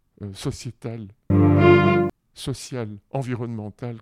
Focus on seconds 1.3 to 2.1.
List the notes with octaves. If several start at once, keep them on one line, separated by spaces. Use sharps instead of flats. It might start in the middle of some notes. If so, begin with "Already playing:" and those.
Already playing: G2 D3 F3
F4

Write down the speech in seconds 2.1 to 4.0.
sociale, environnementale